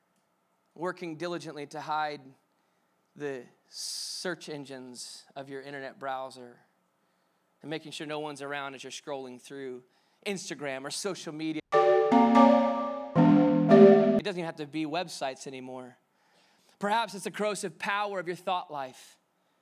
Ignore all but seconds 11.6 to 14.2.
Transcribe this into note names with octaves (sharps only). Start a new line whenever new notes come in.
F#4 A4 D5 G5 D6
A#3 C4 F5 A#5
C#5 D5 F5 G#5 A#5 D6
E3 G#3 B3 D4
G#3 A3 B3 G4 D5 E5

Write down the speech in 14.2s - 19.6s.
It doesn't even have to be websites anymore. Perhaps it's the corrosive power of your thought life.